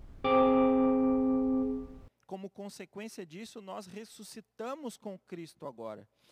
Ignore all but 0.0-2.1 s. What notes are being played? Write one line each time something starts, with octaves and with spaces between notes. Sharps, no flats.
C4 G#4 D6